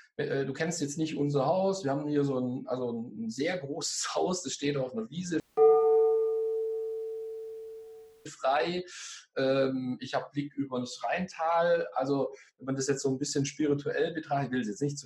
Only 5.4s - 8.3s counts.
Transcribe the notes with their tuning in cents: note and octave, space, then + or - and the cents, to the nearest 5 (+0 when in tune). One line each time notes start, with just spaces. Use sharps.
A4 +20 F#5 +0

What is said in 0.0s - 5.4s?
äh, du kennst jetzt nicht unser Haus. Wir haben hier so ein, also ein sehr großes Haus, das steht auf einer Wiese